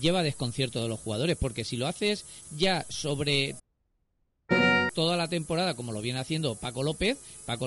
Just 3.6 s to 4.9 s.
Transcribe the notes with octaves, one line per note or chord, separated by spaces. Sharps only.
F#1 F#3 B3 A#4